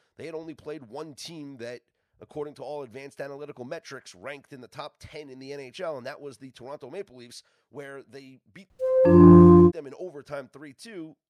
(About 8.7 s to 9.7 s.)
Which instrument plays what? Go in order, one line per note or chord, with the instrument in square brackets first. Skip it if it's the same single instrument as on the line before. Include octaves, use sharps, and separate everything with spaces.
[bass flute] C5
[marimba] F#2 F3 D4 [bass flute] F4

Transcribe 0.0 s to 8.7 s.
they had only played one team that according to all advanced analytical metrics, ranked in the top 10 in the NHL, and that was the Toronto Maple Leafs, where they beat